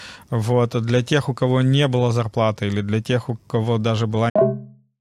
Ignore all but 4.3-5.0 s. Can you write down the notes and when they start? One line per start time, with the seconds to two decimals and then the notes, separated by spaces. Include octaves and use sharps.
4.35 G#3
4.38 A3
4.41 C3